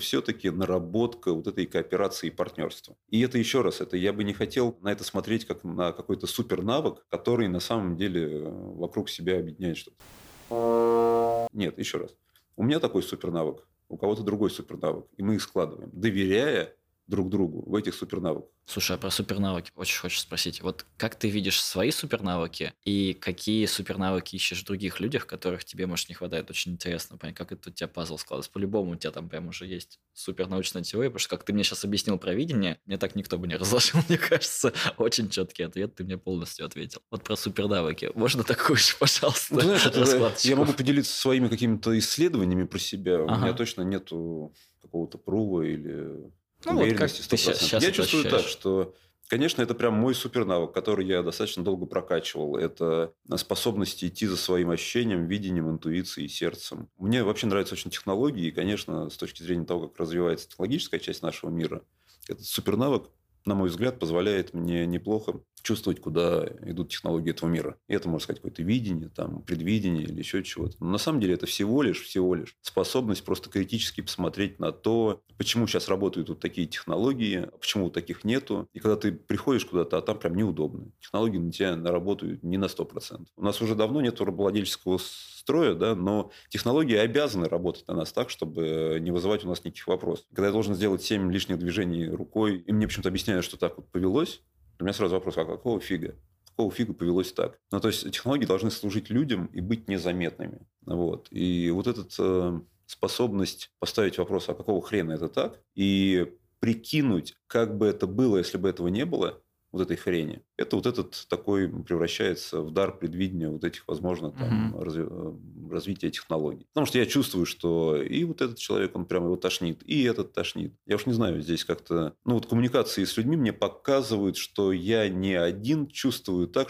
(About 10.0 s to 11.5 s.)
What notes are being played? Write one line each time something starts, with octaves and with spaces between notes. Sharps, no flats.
A#2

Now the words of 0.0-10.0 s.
все-таки наработка вот этой кооперации и партнерства. И это еще раз, это я бы не хотел на это смотреть как на какой-то супер навык, который на самом деле э, вокруг себя объединяет что-то.